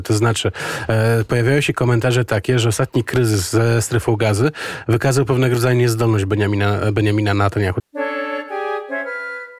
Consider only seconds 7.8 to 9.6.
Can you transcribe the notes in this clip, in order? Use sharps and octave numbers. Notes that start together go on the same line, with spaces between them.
C#4 D4 A4 C#5
G4 G#4 D5 G#5
C#4 C5 E5
B4 F6